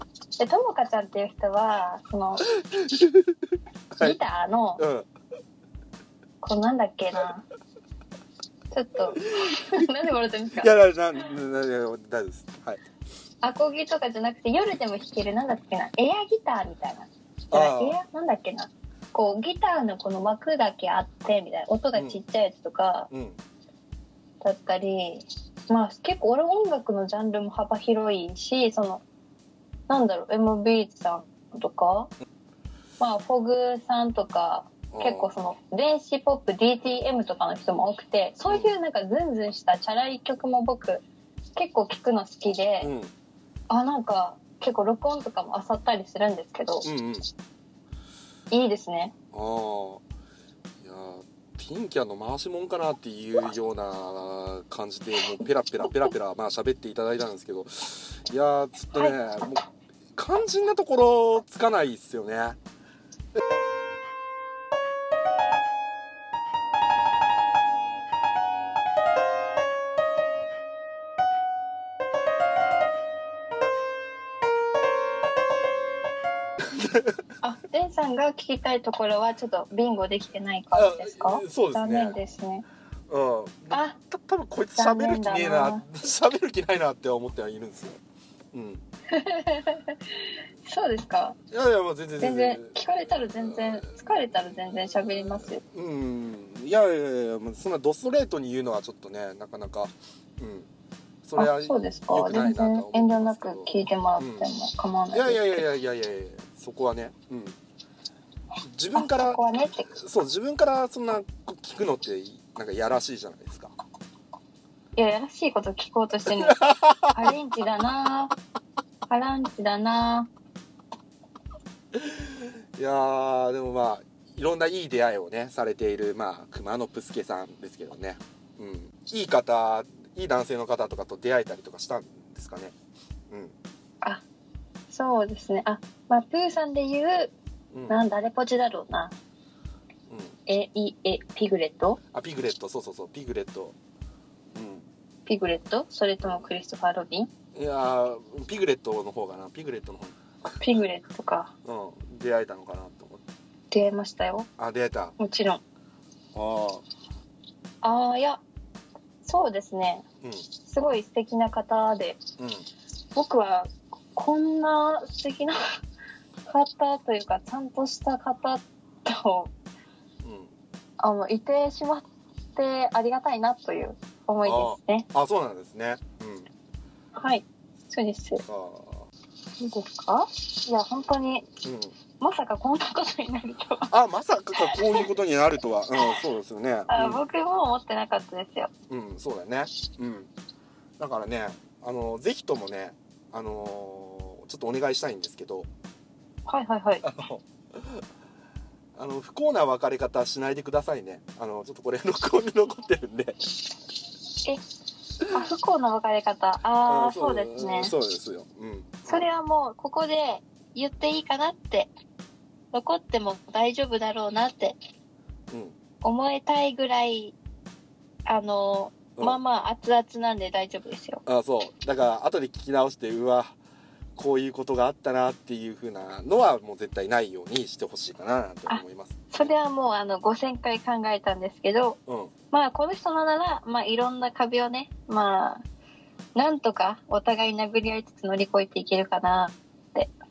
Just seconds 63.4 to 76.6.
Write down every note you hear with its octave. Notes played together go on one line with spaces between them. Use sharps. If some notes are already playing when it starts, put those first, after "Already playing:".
Already playing: A#4 C5
C5
C#5
D#5
F#5
G#5
G#5
A#5
A#5
G#5
A#5
G#5
A#5
G#5
A#5
G#5
A#5
G#5
G#5
A#5
G#5
F#5
G#5
F#5
D#5
F5
C5
C#5
D#5
D#5
F#5
C5
C#5
D#5
F5
F#5
F5
F5
D#5
A#4
C5
A#4
C#5
C5
C#5
C5
C#5
C5
C#5
F5